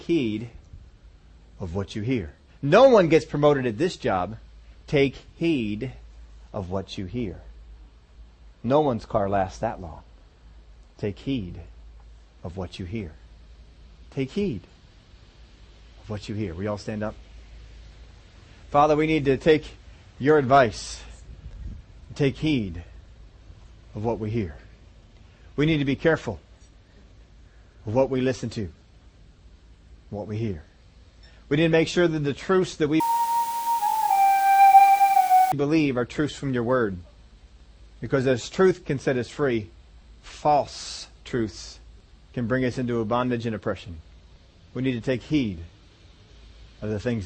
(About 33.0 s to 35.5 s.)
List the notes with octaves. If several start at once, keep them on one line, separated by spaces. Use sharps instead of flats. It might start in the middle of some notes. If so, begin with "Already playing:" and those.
Already playing: A#5
A#5
G#5
A5
G#5
G5
F#5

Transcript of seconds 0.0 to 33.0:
heed of what you hear. No one gets promoted at this job. Take heed of what you hear. No one's car lasts that long. Take heed of what you hear. Take heed of what you hear. We all stand up. Father, we need to take your advice. Take heed of what we hear. We need to be careful of what we listen to, what we hear. We need to make sure that the truths that we